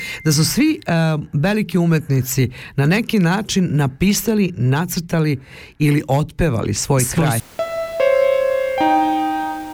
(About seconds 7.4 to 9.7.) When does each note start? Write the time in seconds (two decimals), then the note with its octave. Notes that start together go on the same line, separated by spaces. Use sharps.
7.59 E5
8.00 C5 C#5
8.78 D#4 G5